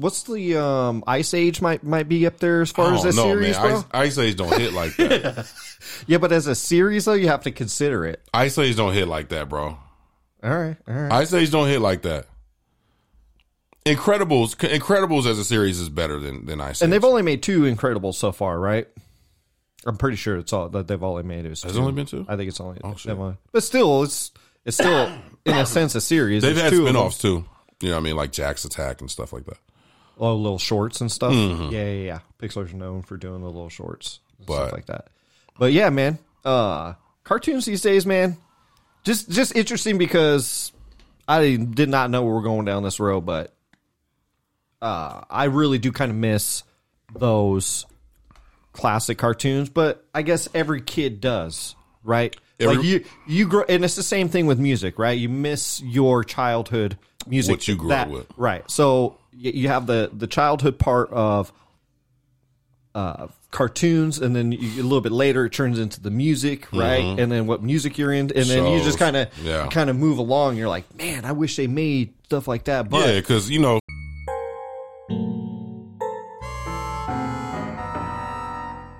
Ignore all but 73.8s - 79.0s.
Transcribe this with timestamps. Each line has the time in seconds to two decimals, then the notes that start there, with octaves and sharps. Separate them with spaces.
73.89 D2 C#7
74.28 A#4 C5 G5 G#5
75.09 G#2 B2 F#3 A3 A#3
76.01 A4 B4 C5 A5 A#5
76.41 B1 C#5 D5 C6
76.66 E3 A4
77.08 D#1 D2 B2 A#3 C4 G#4 B4
77.53 A1 D2 E3 B3 D#5
77.77 F#1 B3 A#5 E6
77.95 F1 A#1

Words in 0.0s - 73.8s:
What's the um Ice Age might might be up there as far as a no, series, man. bro? Ice, Ice Age don't hit like that. Yeah, but as a series though, you have to consider it. Ice Age don't hit like that, bro. All right, all right. Ice Age don't hit like that. Incredibles, Incredibles as a series is better than than Ice Age. And they've only made two Incredibles so far, right? I'm pretty sure it's all that they've only made. Is Has two. only been two? I think it's only. Oh, shit. only- but still, it's it's still in a sense a series. They've There's had two of spin-offs too. You know what I mean? Like Jack's Attack and stuff like that. Oh, little shorts and stuff. Mm-hmm. Yeah, yeah, yeah. Pixar's known for doing the little shorts, and But- stuff like that. But yeah, man, uh, cartoons these days, man, just just interesting because I did not know we were going down this road, but uh, I really do kind of miss those classic cartoons. But I guess every kid does, right? Every- like you, you grow, and it's the same thing with music, right? You miss your childhood music, What you grew that- up with. right? So you have the the childhood part of uh, cartoons, and then you, a little bit later it turns into the music, right? And then what music you're in, and then you just kind of Mm-hmm. Yeah. kind of move along. You're like, man, I wish they made stuff like that, but yeah, because you know,